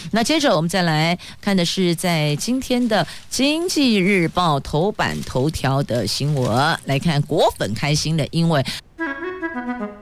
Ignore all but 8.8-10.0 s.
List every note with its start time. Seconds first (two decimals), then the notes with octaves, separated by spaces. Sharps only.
8.99 E4
9.07 C#4
9.20 E4
9.24 F#4
9.41 E4
9.54 B3
9.66 B3
9.79 G#3